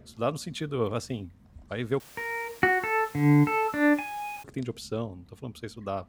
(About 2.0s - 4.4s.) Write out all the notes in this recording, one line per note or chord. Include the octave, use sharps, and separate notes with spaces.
A#4
F#4
A4
D3
A4
D4
G#5